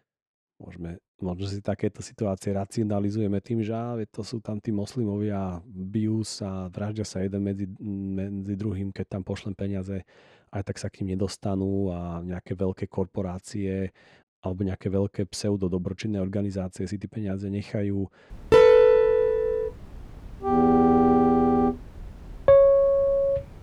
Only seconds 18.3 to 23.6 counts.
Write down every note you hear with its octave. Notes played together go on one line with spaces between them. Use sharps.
A4 B4
E2 G4
C#5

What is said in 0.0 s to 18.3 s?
Môžeme možno si takéto situácie racionalizujeme tým, že á, to sú tam tí moslimovia, bijú sa, vraždia sa jeden medzi, medzi druhým, keď tam pošlem peniaze, aj tak sa k ním nedostanú a nejaké veľké korporácie alebo nejaké veľké pseudo dobročinné organizácie si tie peniaze nechajú,